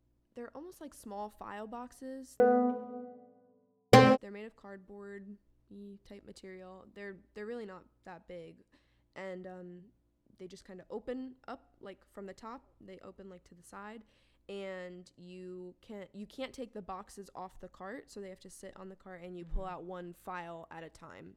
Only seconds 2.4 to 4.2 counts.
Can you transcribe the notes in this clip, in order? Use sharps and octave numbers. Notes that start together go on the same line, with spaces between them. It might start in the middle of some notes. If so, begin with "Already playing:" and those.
Already playing: B3
C4